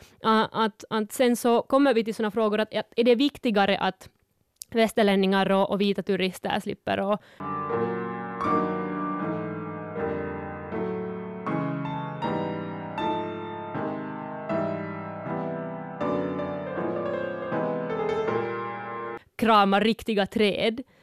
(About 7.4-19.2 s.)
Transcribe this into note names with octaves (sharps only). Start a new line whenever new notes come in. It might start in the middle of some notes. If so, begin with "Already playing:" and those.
Already playing: F#2 D3 G3 D6
A#2 F#3 A#3
C#6
G2 D#3 F#3 A#3 D6
G#2 E3 A3
F2 D3 G3 A#3
A2 F#3 A3
C#3 E3 G#3 C#6
A5
G#2 E3 G3 B3 A#5
G#2 F3 A3 A5
C3 D#3 G#3
G#2 E3 G3 E5
C3 E3 G3 B3
F#2 D3 F#3 B3 D5
D5
C5
A2 F3 G#3 B3 C#5
D5
C#5
C5
C5
C3 E3 G#3 B3 B4
A4
G#4
A4
A#2 G3 A#3 A#4